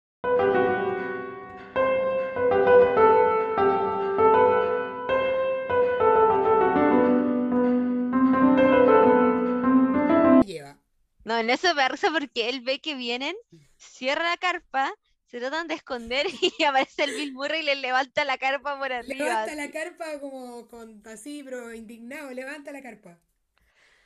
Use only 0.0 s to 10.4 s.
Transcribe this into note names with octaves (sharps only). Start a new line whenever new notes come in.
B4
G4
F#4
C5
B4
G4
B4
B4
A4
G4
A4
B4
C5
B4
A4
A4
G4
A4
F#4
D4
B3
B3
C4
C4
D4
C5
B4
A4
B3
C4
D4
E4
C4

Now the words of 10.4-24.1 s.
lleva. No, en eso risa porque él ve que vienen, cierra la carpa, se tratan de esconder y aparece el Bill Murray y le levanta la carpa por arriba. Levanta la carpa como con así, pero indignado, levanta la carpa.